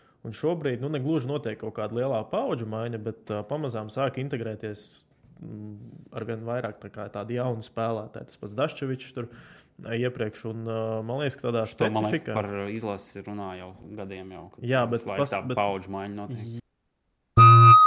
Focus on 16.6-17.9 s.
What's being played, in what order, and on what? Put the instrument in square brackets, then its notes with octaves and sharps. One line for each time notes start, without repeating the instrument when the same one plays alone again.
[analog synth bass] A#2 [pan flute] D#6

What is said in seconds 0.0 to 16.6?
Un šobrīd nu, negluži notiek kaut kāda lielā paudžu maiņa, bet uh, pamazām sāk integrēties mm, ar vien vairāk tā kā tādi jauni spēlētāji. Tas pats Daščevičs tur uh, iepriekš, un uh, man liekas, ka tādā specifikā. par izlasi runā jau gadiem. Jau, Jā, bet pas- tā bet- paudžu maiņa notiek.